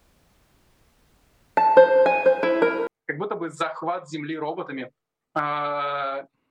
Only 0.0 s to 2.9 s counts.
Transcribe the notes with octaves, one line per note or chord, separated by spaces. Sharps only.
A5
C5
G#5
C5
E4
A#4